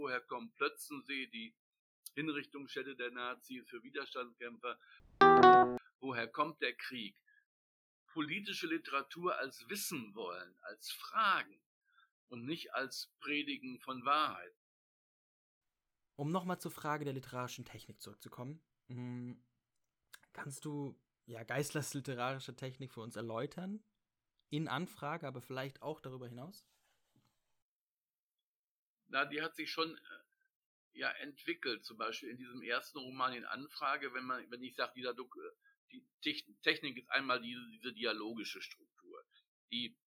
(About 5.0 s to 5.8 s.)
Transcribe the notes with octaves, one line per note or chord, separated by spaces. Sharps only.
E2 G4
B2
F#4
B2